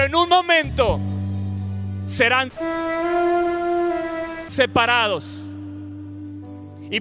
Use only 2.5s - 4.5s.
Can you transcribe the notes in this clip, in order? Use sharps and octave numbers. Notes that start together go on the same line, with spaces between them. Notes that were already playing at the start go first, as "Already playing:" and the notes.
E4
F4
F4
E4